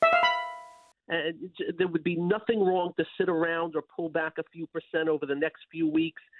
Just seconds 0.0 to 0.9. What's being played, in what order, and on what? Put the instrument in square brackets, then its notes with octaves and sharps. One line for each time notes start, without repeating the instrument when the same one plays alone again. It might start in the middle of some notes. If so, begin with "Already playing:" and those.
[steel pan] E5
F5
B5